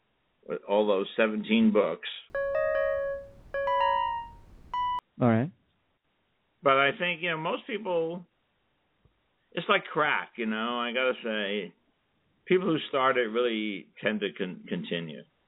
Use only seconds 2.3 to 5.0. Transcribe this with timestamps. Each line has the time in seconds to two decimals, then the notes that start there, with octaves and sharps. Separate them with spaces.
2.35 C#5
2.55 D#5
2.75 C#5
3.54 C#5
3.67 B5
3.81 A#5
4.74 B5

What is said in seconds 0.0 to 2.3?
with all those 17 books.